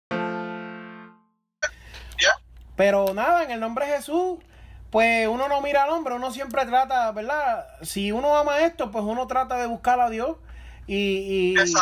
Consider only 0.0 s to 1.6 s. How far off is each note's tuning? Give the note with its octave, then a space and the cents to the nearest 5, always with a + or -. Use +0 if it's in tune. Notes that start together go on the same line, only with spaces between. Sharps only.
F3 +0 A3 +0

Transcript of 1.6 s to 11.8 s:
Pero nada, en el nombre de Jesús, pues uno no mira al hombre, uno siempre trata, ¿verdad? Si uno ama esto, pues uno trata de buscar a Dios y, y,